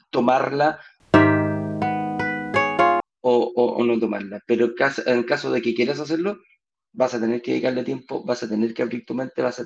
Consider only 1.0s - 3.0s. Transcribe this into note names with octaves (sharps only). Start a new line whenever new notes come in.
G#2 D#3 G4 E5
B3
B4
G#4 C#5
F4 G#4 C#5